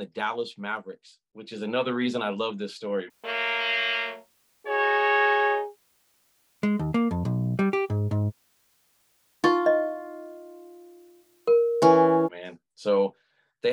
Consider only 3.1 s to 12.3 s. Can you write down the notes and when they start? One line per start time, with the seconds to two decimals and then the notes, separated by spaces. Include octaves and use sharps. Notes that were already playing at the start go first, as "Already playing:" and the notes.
3.25 F#3 A3 A#3
4.67 D#4 F#4 G#4 C#5
6.63 G#3
6.79 D#2
6.94 A#3
7.11 F2
7.25 B1
7.59 G3
7.73 G4
7.90 G#2
8.11 G#2
9.44 D#4 F4 C#6
9.66 D#5
11.47 A#4
11.82 E3 C#4